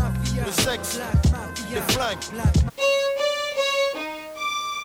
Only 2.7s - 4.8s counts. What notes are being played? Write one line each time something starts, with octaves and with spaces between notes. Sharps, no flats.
C#5
D5
C#5
D#4
D6